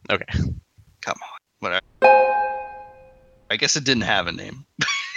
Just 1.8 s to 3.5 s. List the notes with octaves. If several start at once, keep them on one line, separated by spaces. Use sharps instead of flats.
C5 G#5